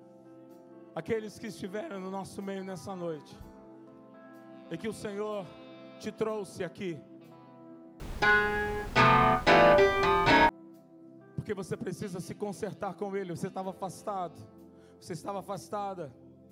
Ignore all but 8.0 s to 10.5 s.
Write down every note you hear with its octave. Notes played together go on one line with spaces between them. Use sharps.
G#3 G#4
C3 F3 F#3 A3 B3
E3 G3 A3 B3 D#4 F4
G4
F3
D#3 F#3 A3 C#4 D#4